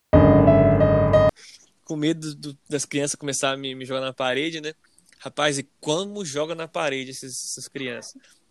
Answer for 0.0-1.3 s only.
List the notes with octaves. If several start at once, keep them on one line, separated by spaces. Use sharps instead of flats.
G#1 F#2 D3 D#5
E5
D#5
D#5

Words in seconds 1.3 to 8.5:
com medo do- das crianças começar a me, me jogar na parede, né? Rapaz, e como joga na parede esses- essas crianças?